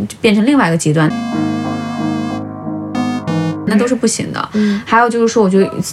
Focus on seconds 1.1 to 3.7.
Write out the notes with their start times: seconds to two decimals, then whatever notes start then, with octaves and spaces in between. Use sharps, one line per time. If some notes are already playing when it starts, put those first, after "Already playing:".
Already playing: G#1 A#3
1.32 G#2 D#3
1.65 G#1
1.98 G#2 D#3
2.30 G#1
2.62 G#2 D#3
2.95 G#1 B3
3.27 G#2 D#3 E3